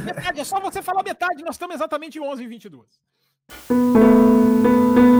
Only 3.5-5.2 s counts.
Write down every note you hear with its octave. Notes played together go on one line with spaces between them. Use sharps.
B3
A3
B3
B3
B3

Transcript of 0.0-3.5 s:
Metade, é só você falar metade, nós estamos exatamente em 11 e 22.